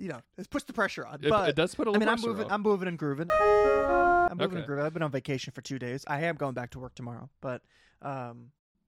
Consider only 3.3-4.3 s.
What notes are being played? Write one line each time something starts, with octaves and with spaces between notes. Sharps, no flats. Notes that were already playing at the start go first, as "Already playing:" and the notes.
Already playing: D#5
G#4
C#4
F4